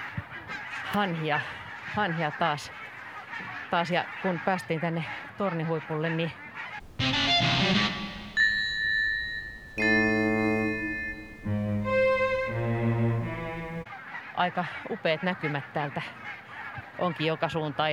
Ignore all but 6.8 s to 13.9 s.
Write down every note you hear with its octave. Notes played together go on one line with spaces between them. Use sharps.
C3
C#4 A5
F5
E2 C3
F#3 G3
G#2
A6 A#6
A2 D#4 A6 C7 D#7
G#2
C5
A#2
E3